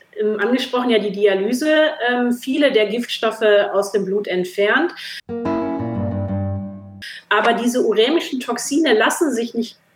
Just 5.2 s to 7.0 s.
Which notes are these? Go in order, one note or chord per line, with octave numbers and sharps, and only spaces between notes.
A#3
C#4 E4
C#4
A#2
G2
G2
G2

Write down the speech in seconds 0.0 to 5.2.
ähm, angesprochen, ja die Dialyse ähm, viele der Giftstoffe aus dem Blut entfernt.